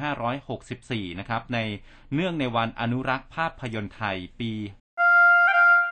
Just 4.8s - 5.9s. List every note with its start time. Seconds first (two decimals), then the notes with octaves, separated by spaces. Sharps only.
4.99 F5
5.48 G5
5.53 F5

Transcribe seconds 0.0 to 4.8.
2564 นะครับ ใน เนื่องในวันอนุรักษ์ภาพยนตร์ไทยปี